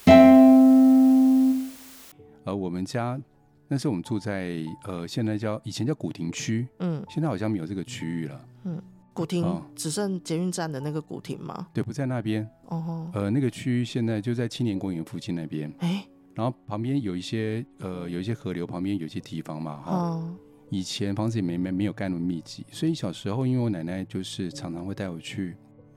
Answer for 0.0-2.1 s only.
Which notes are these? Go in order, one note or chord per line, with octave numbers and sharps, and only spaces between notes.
C4 E5 F#5 G5